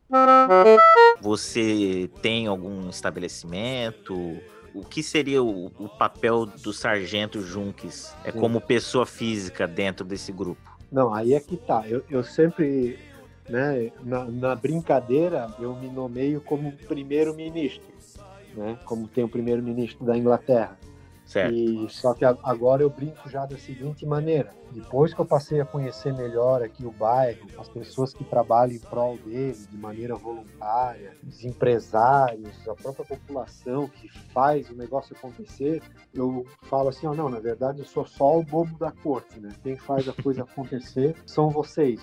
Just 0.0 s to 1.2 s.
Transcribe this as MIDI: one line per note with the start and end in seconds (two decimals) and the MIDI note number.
0.13 0.25 60
0.26 0.43 60
0.48 0.61 54
0.64 0.76 57
0.77 0.92 76
0.96 1.08 70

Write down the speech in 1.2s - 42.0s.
Você tem algum estabelecimento? o que seria o, o papel do sargento Junques é como pessoa física dentro desse grupo? Não, aí é que tá. Eu, eu sempre, né, na, na brincadeira, eu me nomeio como primeiro-ministro, né? Como tem o primeiro-ministro da Inglaterra. Certo. E, só que agora eu brinco já da seguinte maneira: depois que eu passei a conhecer melhor aqui o bairro, as pessoas que trabalham em prol dele de maneira voluntária, os empresários, a própria população que faz o negócio acontecer, eu falo assim: oh, não, na verdade eu sou só o bobo da corte, né? Quem faz a coisa acontecer são vocês.